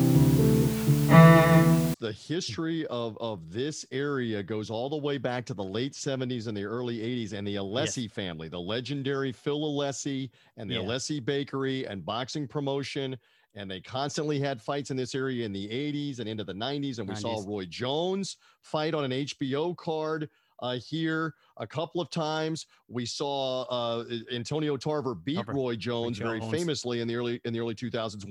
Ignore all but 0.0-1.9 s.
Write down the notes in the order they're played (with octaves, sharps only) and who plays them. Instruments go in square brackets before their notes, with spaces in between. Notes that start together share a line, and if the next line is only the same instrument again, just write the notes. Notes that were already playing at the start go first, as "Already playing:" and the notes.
Already playing: [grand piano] C3 E3 D4
D2
A3
A3
D3
[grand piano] D2 [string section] E3
[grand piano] E4
B3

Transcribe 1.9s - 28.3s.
The history of, of this area goes all the way back to the late 70s and the early 80s, and the Alessi yes. family, the legendary Phil Alessi and the yeah. Alessi Bakery and boxing promotion. And they constantly had fights in this area in the 80s and into the 90s. And we 90s. saw Roy Jones fight on an HBO card uh, here a couple of times. We saw uh, Antonio Tarver beat Tarver. Roy Jones, Jones very famously in the early in the early 2000s.